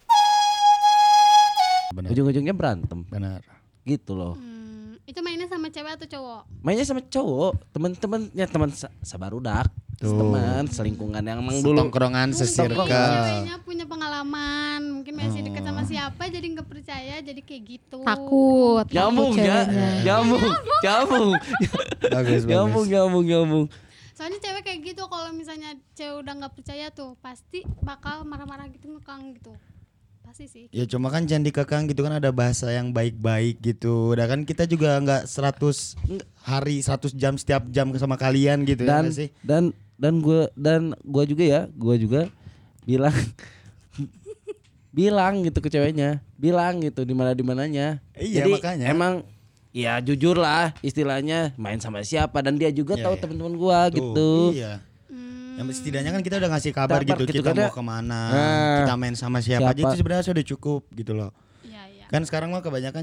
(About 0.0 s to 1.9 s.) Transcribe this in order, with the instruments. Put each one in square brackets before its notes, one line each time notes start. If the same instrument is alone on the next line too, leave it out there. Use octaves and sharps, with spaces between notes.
[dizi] A#5
G#5
G#5
G#5
F#5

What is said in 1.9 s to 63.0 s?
benar. Ujung-ujungnya berantem. Benar. Gitu loh. Hmm, itu mainnya sama cewek atau cowok? Mainnya sama cowok, temen-temennya teman sa- sabarudak, teman selingkungan yang emang dulu Tongkrongan Mungkin sesirkel. ceweknya punya pengalaman, mungkin masih deket sama siapa jadi nggak percaya jadi kayak gitu. Takut. nyambung takut ya, nyambung, nyambung, Bagus nyambung, nyambung, nyambung. Soalnya cewek kayak gitu kalau misalnya cewek udah nggak percaya tuh pasti bakal marah-marah gitu ngekang gitu. Pasti sih Ya cuma kan jangan dikekang gitu kan ada bahasa yang baik-baik gitu. Udah kan kita juga nggak 100 hari 100 jam setiap jam sama kalian gitu ya dan nggak sih. dan dan gue dan gua juga ya gua juga bilang bilang gitu ke ceweknya bilang gitu di mana di mananya Iya, Jadi, makanya. emang ya jujur lah istilahnya main sama siapa dan dia juga Iya, tahu iya. teman-teman gua Tuh, gitu Iya. Hmm, Yang setidaknya kan kita udah ngasih kabar Kabar gitu, gitu kita kan ya. mau ke mana, Nah. kita main sama siapa, aja Siapa. itu sebenarnya sudah cukup gitu loh. iya iya Kan sekarang mah kebanyakan